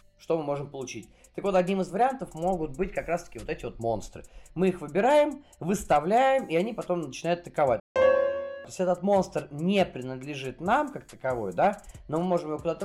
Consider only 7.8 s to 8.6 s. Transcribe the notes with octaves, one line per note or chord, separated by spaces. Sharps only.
C5
C#5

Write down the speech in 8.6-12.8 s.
То есть этот монстр не принадлежит нам как таковой, да, но мы можем его куда-то